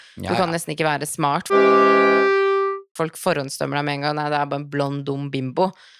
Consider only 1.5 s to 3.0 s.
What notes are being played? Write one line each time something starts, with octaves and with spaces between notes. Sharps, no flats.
C3 E3 G#3 C#4 G4